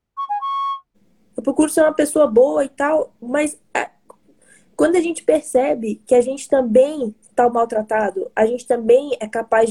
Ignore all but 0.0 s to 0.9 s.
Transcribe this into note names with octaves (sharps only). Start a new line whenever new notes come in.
C#6
G#5
C#6